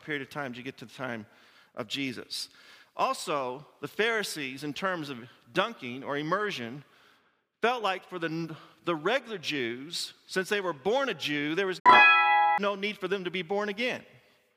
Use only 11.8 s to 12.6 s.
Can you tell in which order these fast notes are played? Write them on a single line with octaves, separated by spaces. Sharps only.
B5 E5 G#5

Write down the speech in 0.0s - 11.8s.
period of time you get to the time of Jesus. Also, the Pharisees, in terms of dunking or immersion, felt like for the, the regular Jews, since they were born a Jew, there was